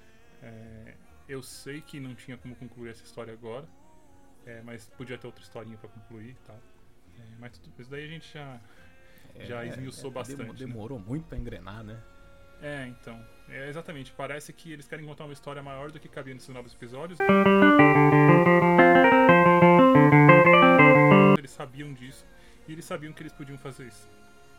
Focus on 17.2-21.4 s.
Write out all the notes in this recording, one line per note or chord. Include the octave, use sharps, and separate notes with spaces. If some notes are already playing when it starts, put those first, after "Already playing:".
Already playing: G4
G3
G3
D4
D3 G4
D3
D3
F3
F3
F3
C4 F4
C4
A#4
C4
F3 C5
F3
F3
C4
D3
D3
F3 C5
F3 C5
D5
C4
D3 C5
D3
G3